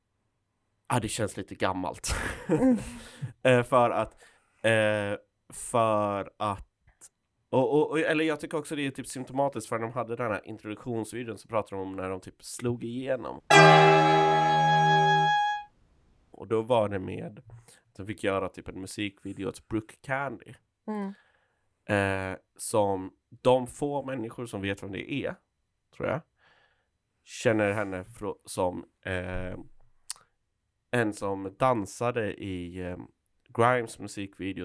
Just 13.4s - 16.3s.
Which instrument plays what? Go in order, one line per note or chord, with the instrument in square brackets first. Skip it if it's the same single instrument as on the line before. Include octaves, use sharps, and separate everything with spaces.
[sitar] D#2 G4 E5 [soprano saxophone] G#5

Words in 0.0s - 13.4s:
ah, det känns lite gammalt. eh, för att Eh, för att och, och, och, eller jag tycker också det är typ symptomatiskt för när de hade den här introduktionsvideon så pratade de om när de typ slog igenom